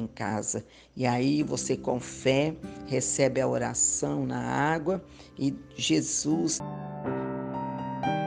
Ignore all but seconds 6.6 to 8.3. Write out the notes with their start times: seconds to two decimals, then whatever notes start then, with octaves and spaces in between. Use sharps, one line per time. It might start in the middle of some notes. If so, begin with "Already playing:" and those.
Already playing: D2 D3 G3 A5
7.04 C2 C3 G3
7.54 A#5
7.78 A#5
8.03 D#3 G3 G5